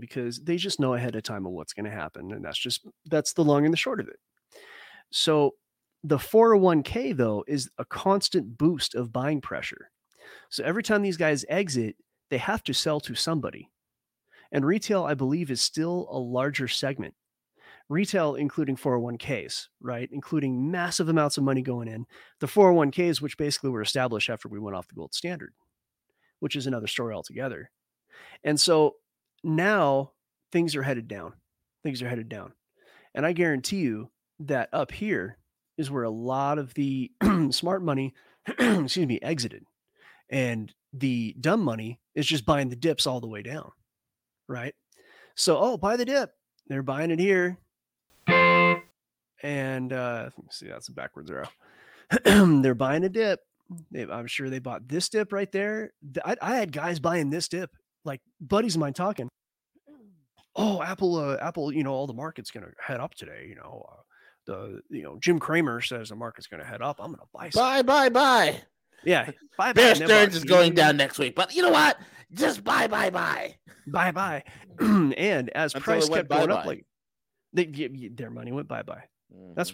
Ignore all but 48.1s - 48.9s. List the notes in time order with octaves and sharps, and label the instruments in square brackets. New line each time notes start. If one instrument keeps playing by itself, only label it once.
[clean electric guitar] F3 A4 C5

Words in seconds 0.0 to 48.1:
because they just know ahead of time of what's going to happen and that's just that's the long and the short of it. So the 401k though is a constant boost of buying pressure. So every time these guys exit, they have to sell to somebody. And retail, I believe, is still a larger segment. Retail, including 401ks, right? Including massive amounts of money going in. The 401ks, which basically were established after we went off the gold standard, which is another story altogether. And so now things are headed down. Things are headed down. And I guarantee you that up here is where a lot of the smart money, excuse me, exited. And the dumb money is just buying the dips all the way down. Right. So, oh, buy the dip. They're buying it here.